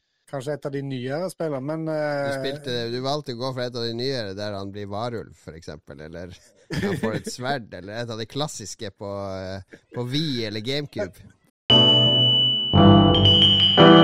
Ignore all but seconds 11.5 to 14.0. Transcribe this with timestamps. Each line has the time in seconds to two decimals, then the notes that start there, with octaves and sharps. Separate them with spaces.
11.70 B2 A3 D4 F#7
12.73 G1 G2 E3
13.15 G7
13.25 F#7
13.42 G7
13.60 F#7
13.78 E3 G3 B3